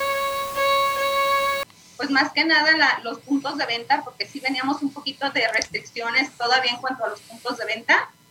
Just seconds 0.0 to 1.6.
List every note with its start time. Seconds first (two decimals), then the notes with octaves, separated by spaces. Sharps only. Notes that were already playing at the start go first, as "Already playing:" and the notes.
Already playing: C#5
0.55 C#5
0.97 C#5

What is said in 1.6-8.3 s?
pues más que nada la- los puntos de venta, porque sí veníamos un poquito de restricciones todavía en cuanto a los puntos de venta.